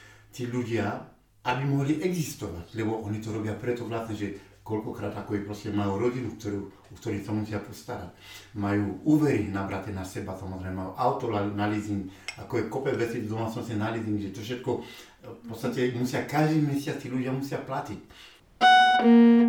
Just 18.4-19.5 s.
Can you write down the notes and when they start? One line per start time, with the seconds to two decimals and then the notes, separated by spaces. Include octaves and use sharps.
18.61 F#5
19.01 A#3